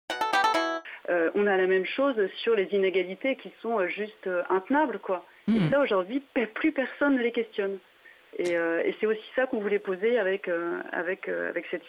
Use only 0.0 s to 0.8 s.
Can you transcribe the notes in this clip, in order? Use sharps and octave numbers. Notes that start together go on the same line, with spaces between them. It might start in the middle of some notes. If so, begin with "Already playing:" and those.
B2 F#5
A4
G3 B3 G4
A4
B2 E4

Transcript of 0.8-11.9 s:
euh, on a la même chose sur les inégalités qui sont juste euh, intenables, quoi. Mmh. Et ça, aujourd'hui, plus personne ne les questionne. Et, euh, et c'est aussi ça qu'on voulait poser avec, euh, avec, euh, avec cette